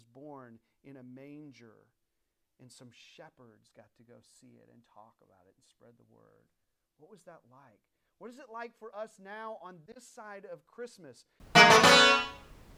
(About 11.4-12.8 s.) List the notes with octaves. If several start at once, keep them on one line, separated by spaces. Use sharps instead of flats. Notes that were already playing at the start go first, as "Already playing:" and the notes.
G#3 A#3
A3 B3
B3 C#4